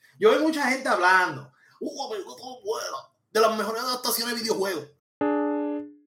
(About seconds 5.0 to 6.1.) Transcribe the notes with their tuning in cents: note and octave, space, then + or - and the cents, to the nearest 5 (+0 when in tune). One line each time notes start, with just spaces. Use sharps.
D4 +0 G#4 +10